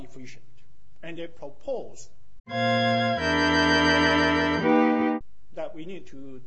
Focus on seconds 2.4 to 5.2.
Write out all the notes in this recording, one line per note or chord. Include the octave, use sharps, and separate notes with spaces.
A#2 C5 F5 G#6
E2 D4 A#4 E5 B5 G6
A#3 D#4 G4 B4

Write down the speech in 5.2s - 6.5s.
that we need to